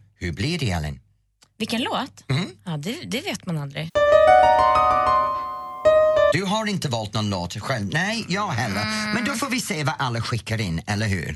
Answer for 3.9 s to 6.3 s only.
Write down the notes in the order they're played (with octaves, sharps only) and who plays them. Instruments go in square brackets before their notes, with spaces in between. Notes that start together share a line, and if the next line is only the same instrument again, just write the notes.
[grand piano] D5
D#5
F#5
A#5
C6
D#6
D6
C6
D#5
D5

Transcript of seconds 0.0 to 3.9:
hur blir det, Elin? Vilken låt? Mm. Ja, det, det vet man aldrig.